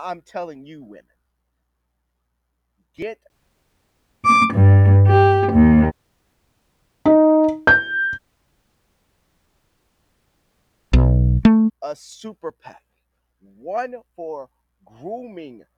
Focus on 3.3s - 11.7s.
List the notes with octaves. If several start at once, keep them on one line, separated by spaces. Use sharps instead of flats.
D6
G2
G4
D#2
D#4
G6
B1
A3